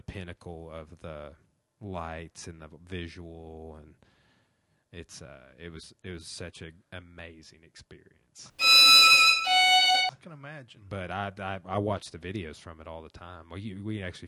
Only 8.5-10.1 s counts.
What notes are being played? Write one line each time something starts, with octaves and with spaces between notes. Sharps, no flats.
E6 D#7
F#5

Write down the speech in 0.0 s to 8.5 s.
pinnacle of the lights and the visual and it's uh it was it was such an amazing experience.